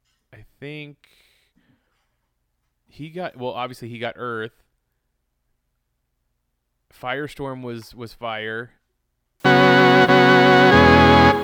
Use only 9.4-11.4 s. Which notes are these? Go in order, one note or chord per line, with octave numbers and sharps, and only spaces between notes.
C#3 F#3 B3 F#4
C#3 F#3 B3 F#4
E2 B2 G#3 C#4 G#4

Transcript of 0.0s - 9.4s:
I think he got well. Obviously, he got Earth. Firestorm was was fire.